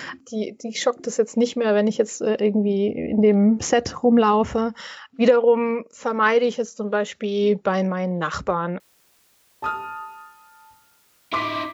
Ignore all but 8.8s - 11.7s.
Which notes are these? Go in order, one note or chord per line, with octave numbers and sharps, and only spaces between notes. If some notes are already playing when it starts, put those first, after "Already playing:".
A5 D#6 F6
D#4 E4 C6 D6 B6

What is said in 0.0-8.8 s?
Die, die schockt es jetzt nicht mehr, wenn ich jetzt äh, irgendwie in dem Set rumlaufe. Wiederum vermeide ich es zum Beispiel bei meinen Nachbarn.